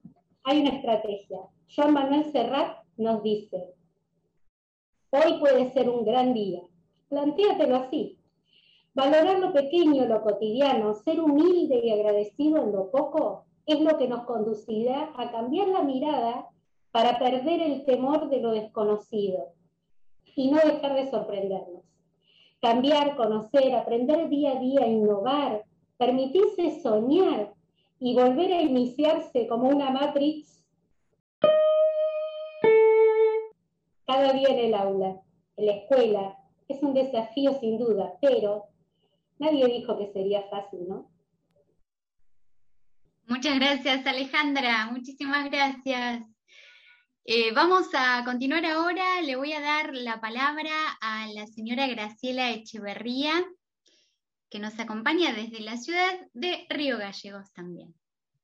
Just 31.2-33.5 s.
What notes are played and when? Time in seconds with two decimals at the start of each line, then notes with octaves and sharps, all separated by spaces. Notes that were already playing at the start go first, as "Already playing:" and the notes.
31.44 D#5
32.64 A4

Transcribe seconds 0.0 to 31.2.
hay una estrategia. Joan Manuel Serrat nos dice, hoy puede ser un gran día. Plantéatelo así. Valorar lo pequeño, lo cotidiano, ser humilde y agradecido en lo poco, es lo que nos conducirá a cambiar la mirada para perder el temor de lo desconocido y no dejar de sorprendernos. Cambiar, conocer, aprender día a día, innovar, permitirse soñar y volver a iniciarse como una matrix